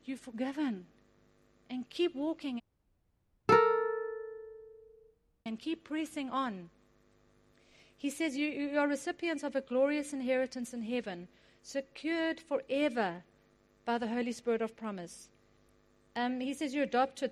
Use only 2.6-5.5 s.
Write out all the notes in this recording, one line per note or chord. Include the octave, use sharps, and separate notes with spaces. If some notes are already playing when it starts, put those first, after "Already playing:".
A4 A#4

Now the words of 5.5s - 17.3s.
and keep pressing on. He says, you, you are recipients of a glorious inheritance in heaven, secured forever by the Holy Spirit of promise. Um, he says you're adopted